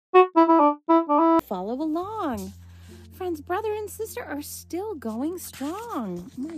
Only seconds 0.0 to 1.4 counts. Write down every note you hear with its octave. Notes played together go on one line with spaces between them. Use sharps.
F#4
E4
E4
D4
E4
D4
E4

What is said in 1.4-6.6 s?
follow along. Friends, brother and sister are still going strong. My